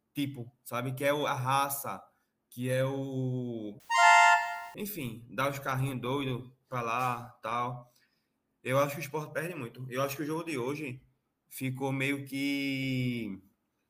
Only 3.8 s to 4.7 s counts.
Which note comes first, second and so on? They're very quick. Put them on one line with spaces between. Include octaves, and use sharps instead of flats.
A#5 C6 F5 A5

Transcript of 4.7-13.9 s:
Enfim, dá os carrinhos doidos para lá tal. Eu acho que o esporte perde muito. Eu acho que o jogo de hoje ficou meio que